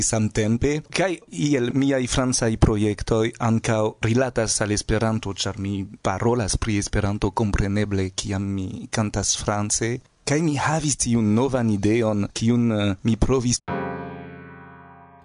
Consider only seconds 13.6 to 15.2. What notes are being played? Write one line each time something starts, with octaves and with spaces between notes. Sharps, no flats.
F2 C#3 G3